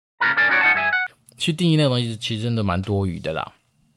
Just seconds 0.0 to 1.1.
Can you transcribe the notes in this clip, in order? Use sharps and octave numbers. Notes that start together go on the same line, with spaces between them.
C#2 C#3 A#3 F4 B4 A#5
C#2 D4 A#4 D5 G#5
C#4 D#4 F4 F#4 C#5 D5
D#4 F4 F#5 G#5 A5
G2 G#4 E5 G#5
F#5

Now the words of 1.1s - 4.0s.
去定义那个东西其实真的蛮多余的啦。